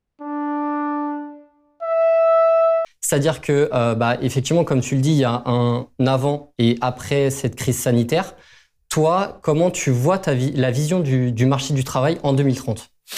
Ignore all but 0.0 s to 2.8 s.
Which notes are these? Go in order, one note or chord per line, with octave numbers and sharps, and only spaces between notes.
D4
E5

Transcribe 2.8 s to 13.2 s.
C'est-à-dire que, bah, effectivement, comme tu le dis, il y a un avant et après cette crise sanitaire. Toi, comment tu vois la vision du, marché du travail en 2030